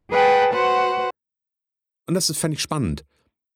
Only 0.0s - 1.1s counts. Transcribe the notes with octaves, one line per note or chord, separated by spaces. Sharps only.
G#4 B4 F#5 G5 A5
F#4 B4 C5 F#5